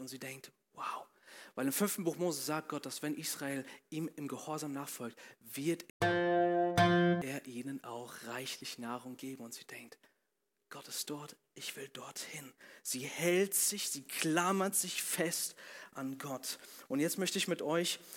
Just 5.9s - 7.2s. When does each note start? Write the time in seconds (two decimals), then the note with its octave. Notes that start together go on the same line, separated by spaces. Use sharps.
6.02 F3
6.78 F3